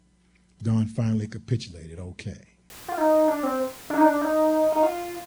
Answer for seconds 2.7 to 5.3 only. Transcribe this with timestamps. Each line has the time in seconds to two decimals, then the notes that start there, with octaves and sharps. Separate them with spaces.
2.88 F4
2.98 D#4
3.28 D4
3.43 C4
3.90 D4
3.97 D#4
4.05 D4
4.21 D#4
4.72 D#4
4.83 F4